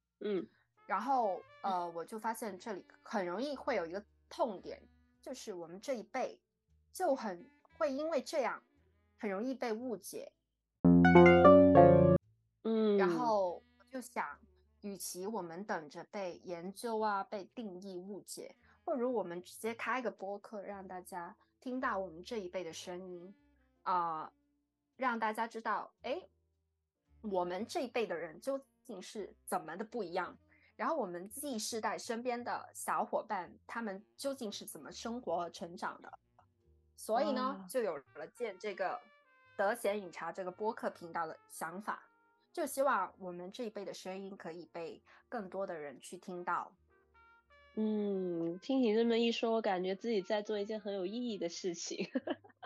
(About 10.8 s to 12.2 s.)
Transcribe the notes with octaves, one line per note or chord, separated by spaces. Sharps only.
F2
F#5
F3 F#5
F5
F#2 D5
D3 F3 C#5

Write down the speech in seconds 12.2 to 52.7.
嗯，然。后就想，与其我们等着被研究啊、被定义误解，不如我们直接开个播客，让大家听到我们这一辈的声音。啊，让大家知道，哎，我们这一辈的人究竟是怎么的不一样？然后我们 Z 世代身边的小伙伴，他们究竟是怎么生活和成长的？所以呢，就有了建这个德贤饮茶这个播客频道的想法，就希望我们这一辈的声音可以被更多的人去听到。嗯，听你这么一说，我感觉自己在做一件很有意义的事情。